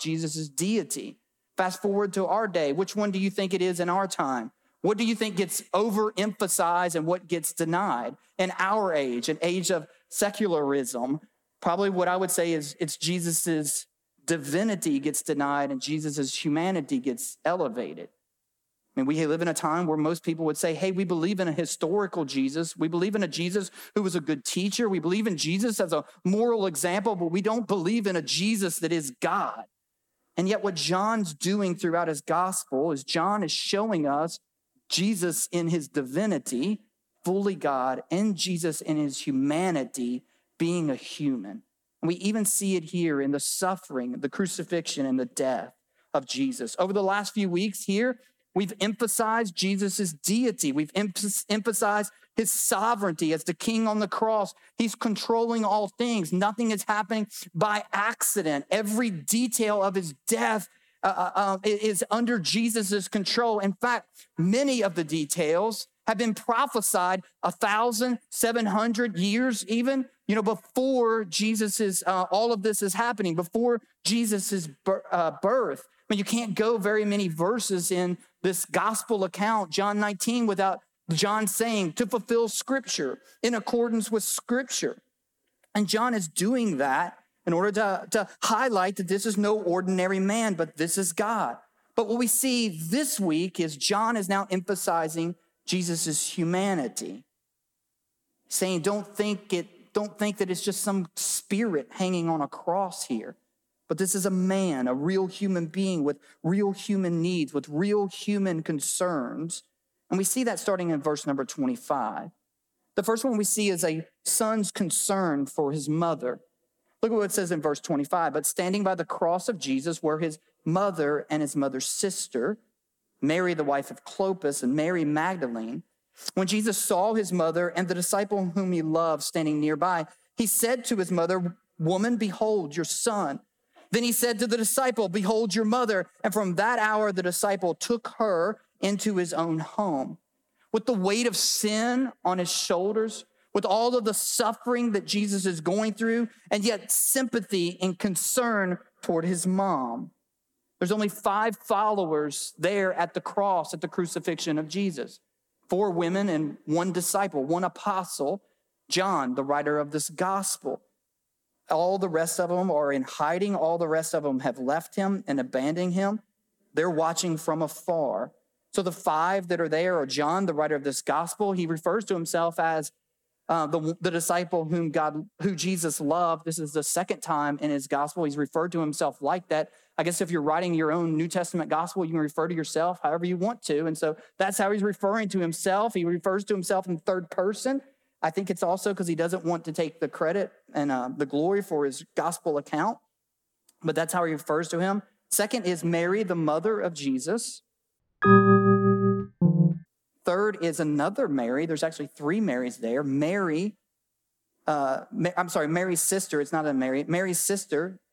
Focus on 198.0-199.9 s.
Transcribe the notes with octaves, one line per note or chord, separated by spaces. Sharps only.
A#2 G3 G4 D#6 G#6
D#3 F3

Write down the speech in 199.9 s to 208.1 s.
Third is another Mary. There's actually three Marys there. Mary, uh, I'm sorry, Mary's sister. It's not a Mary. Mary's sister,